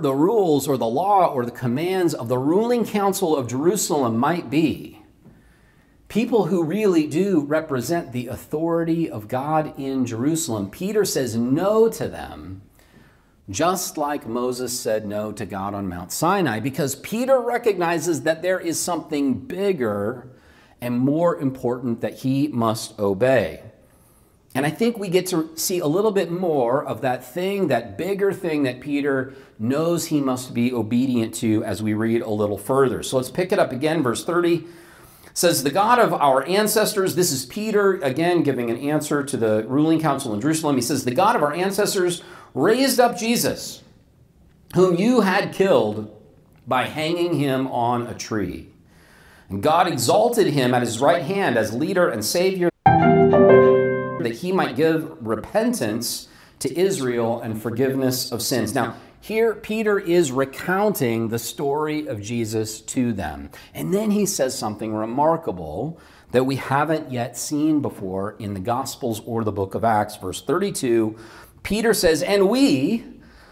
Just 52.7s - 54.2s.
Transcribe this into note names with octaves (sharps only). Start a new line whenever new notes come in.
E3 G5
G3 B3 F5
C3
G3 B3 D5
C3 C5